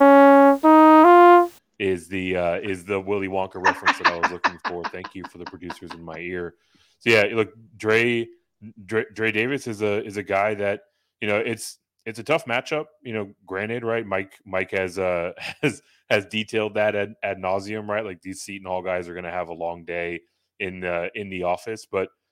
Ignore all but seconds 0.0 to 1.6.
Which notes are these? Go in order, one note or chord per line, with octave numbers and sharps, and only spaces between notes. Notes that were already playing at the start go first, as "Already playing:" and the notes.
Already playing: C#4
D#4
F4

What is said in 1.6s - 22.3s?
is the uh, is the Willy Wonka reference that I was looking for. Thank you for the producers in my ear. So yeah, look, Dre, Dre, Dre Davis is a is a guy that you know it's it's a tough matchup. You know, granted, right? Mike Mike has uh has has detailed that ad, ad nauseum, right? Like these Seton Hall guys are going to have a long day in the in the office, but